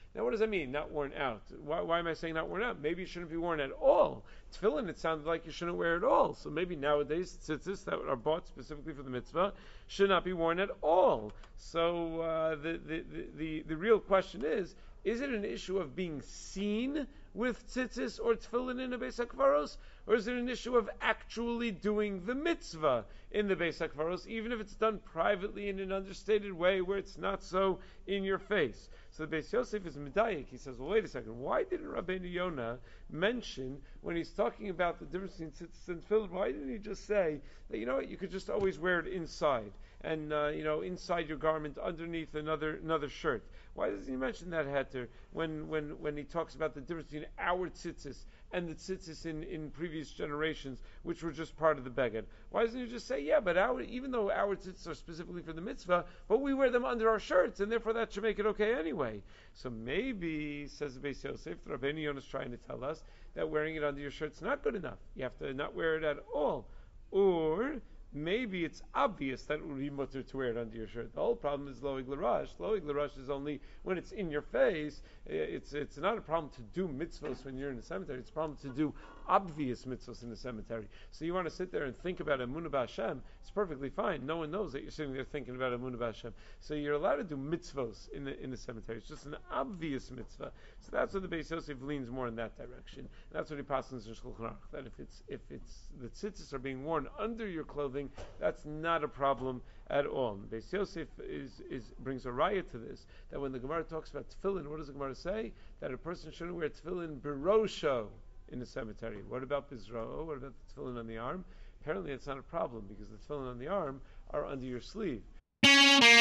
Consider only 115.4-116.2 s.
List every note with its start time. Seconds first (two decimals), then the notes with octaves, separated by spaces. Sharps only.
115.65 C#4
116.01 A#3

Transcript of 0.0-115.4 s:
Now, what does that mean, not worn out? Why, why, am I saying not worn out? Maybe it shouldn't be worn at all. Tefillin, it sounded like you shouldn't wear at all. So maybe nowadays, tzitzis that are bought specifically for the mitzvah should not be worn at all. So uh, the, the, the, the, real question is, is it an issue of being seen with tzitzis or tefillin in a Beis HaKvaros, or is it an issue of actually doing the mitzvah in the Beis HaKvaros, even if it's done privately in an understated way where it's not so in your face? So the Beis Yosef is medayik. He says, well, wait a second. Why didn't Rabbeinu Yonah mention when he's talking about the difference between tzitzis and tefillin? Why didn't he just say that you know what you could just always wear it inside and uh, you know inside your garment underneath another another shirt? Why doesn't he mention that heter when when when he talks about the difference between between our tzitzis and the tzitzis in, in previous generations, which were just part of the beged. Why doesn't he just say, yeah, but our, even though our tzitzis are specifically for the mitzvah, but we wear them under our shirts, and therefore that should make it okay anyway? So maybe, says the Beis Yosef, Rabbeinu Yonah is trying to tell us that wearing it under your shirt is not good enough. You have to not wear it at all. Or maybe it's obvious that it would be mutter to wear it under your shirt. The whole problem is loig l'rash. Loig l'rash is only when it's in your face. Eh, it's it's not a problem to do mitzvahs when you're in the cemetery. It's a problem to do obvious mitzvahs in the cemetery. So you want to sit there and think about Emunah Hashem. It's perfectly fine. No one knows that you're sitting there thinking about Emunah Hashem. So you're allowed to do mitzvahs in the in the cemetery. It's just an obvious mitzvah. So that's what the Beis Yosef leans more in that direction. And that's what he passes in Shulchan Aruch. That if it's if it's the tzitzis are being worn under your clothing that's not a problem at all. Beis Yosef is, is, brings a raya to this, that when the Gemara talks about tefillin, what does the Gemara say? That a person shouldn't wear tefillin birosho in the cemetery. What about bizro? What about the tefillin on the arm? Apparently it's not a problem, because the tefillin on the arm are under your sleeve.